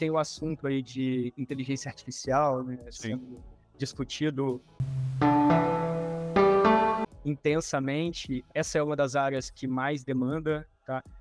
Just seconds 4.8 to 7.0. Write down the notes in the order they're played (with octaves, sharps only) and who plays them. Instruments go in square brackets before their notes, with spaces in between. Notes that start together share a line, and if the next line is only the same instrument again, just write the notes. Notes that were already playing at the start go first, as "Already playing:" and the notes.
Already playing: [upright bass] C3
D3
E3
G3
A3